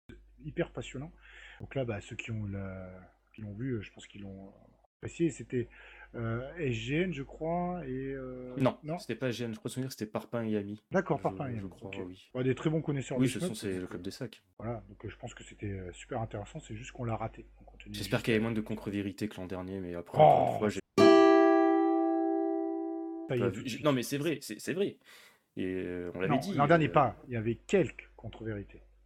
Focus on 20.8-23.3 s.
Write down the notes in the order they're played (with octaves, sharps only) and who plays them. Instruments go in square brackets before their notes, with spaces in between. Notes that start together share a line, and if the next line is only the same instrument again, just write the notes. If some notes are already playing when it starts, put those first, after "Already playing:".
[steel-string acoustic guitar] E4 G4